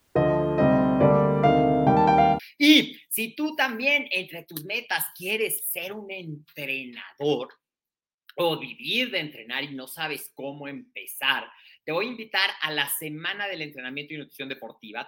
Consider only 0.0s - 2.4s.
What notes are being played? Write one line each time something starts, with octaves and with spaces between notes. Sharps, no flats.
D2 D3 F3 A3 D#5
D2 C3 G3 C4 D#4 D#5
D2 D3 G3 A#3 D4 D5
D2 C3 D#3 A3 D#4 F5
D#2 D#3 G3 G5
A5
G5
F5